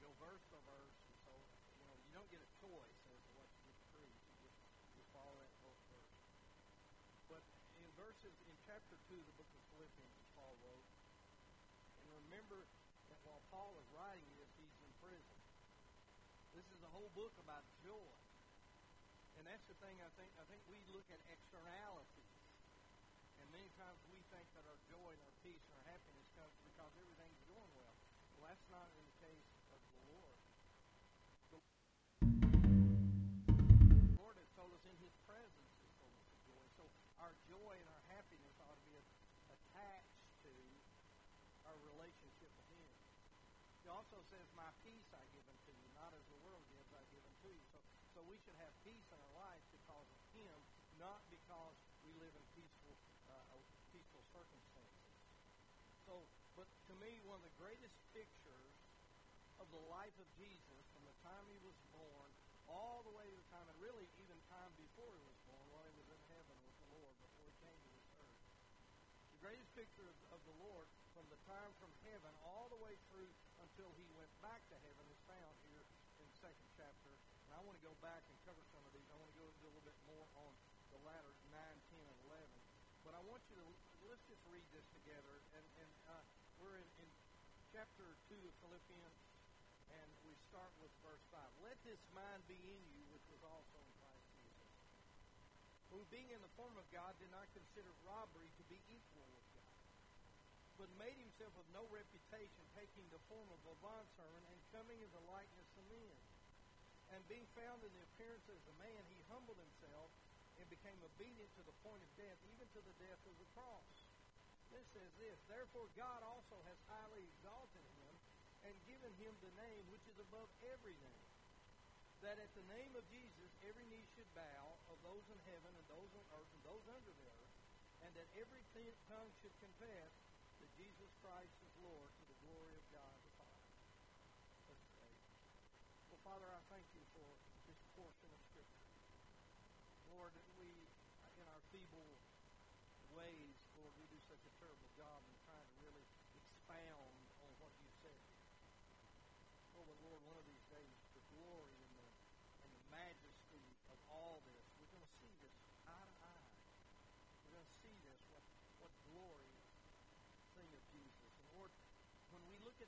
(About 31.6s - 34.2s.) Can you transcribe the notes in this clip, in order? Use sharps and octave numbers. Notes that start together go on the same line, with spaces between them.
A#2
F2
F#2
G2
G#2
G#2
A#2
G2
F2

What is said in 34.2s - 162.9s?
Lord has told us in His presence is fullness of joy. So our joy and our happiness ought to be attached to our relationship with Him. He also says, My peace I give unto you, not as the world gives I give unto you. So, so we should have peace in our life because of Him, not because we live in peaceful, uh, peaceful circumstances. So, but to me, one of the greatest pictures of the life of Jesus from the time he was born all the way to the time, and really even time before he was born, while he was in heaven with the Lord, before he came to this earth. The greatest picture of, of the Lord from the time from heaven all the way through until he went back to heaven is found here in the second chapter. And I want to go back and cover some of these. I want to go into a little bit more on the latter 9, 10, and 11. But I want you to, let's just read this together. And, and uh, we're in, in chapter 2 of Philippians, and we start with verse 5. Let this mind be in you, which was also in Christ Jesus. Who, being in the form of God, did not consider robbery to be equal but made himself of no reputation, taking the form of a bondservant and coming in the likeness of men. And being found in the appearance as a man, he humbled himself and became obedient to the point of death, even to the death of the cross. This says this, Therefore God also has highly exalted him and given him the name which is above every name, that at the name of Jesus every knee should bow of those in heaven and those on earth and those under the earth, and that every tongue should confess Jesus Christ is Lord to the glory of God the Father. Let's pray. Well, Father, I thank you for this portion of Scripture. Lord, we, in our feeble ways, Lord, we do such a terrible job in trying to really expound on what you said here. Oh, but Lord, one of these days, the glory and the, and the majesty of all this, we're going to see this eye to eye. We're going to see this, what, what glorious thing of Jesus. And Lord, when we look